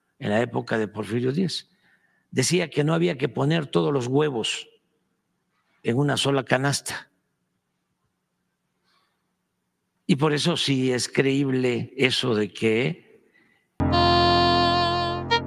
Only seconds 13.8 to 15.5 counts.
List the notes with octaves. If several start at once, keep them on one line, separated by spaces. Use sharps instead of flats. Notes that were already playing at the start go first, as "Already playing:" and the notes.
Already playing: F1 F2 D3
F4
A#4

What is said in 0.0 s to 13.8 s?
en la época de Porfirio Díaz. Decía que no había que poner todos los huevos en una sola canasta. Y por eso sí es creíble eso de que